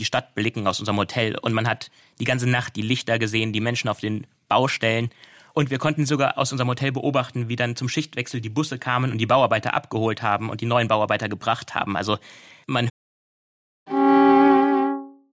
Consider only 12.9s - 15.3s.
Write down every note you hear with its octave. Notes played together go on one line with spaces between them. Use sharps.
C#4 G4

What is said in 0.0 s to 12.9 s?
Stadt blicken aus unserem Hotel und man hat die ganze Nacht die Lichter gesehen, die Menschen auf den Baustellen. Und wir konnten sogar aus unserem Hotel beobachten, wie dann zum Schichtwechsel die Busse kamen und die Bauarbeiter abgeholt haben und die neuen Bauarbeiter gebracht haben. Also man